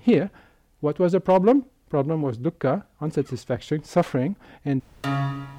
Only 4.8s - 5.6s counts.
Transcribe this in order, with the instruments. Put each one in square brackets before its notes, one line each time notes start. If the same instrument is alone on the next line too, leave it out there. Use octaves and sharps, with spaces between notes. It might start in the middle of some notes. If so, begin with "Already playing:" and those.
[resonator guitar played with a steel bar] C#3